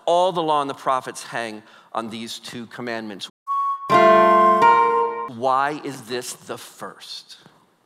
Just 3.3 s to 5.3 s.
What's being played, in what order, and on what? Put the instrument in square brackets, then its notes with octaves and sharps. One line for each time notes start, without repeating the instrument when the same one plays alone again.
[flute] C#6
[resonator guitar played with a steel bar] G3 A3 F4 [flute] C6
[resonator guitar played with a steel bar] A#4